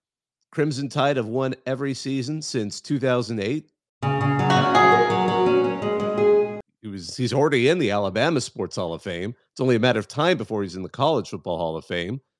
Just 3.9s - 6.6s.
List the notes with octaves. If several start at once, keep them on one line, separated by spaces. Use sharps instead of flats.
C#3
C#3
F#3
F#4
C#4
F#4 G#4
A#4
F#3
F#3
C#4
C#4
G#3
G#3
G#4